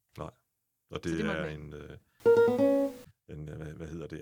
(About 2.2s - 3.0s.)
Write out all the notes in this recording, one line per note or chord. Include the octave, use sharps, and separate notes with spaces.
A#4
A#4
B3
C#4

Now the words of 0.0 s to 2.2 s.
Nej. Og det, det er det en, øh,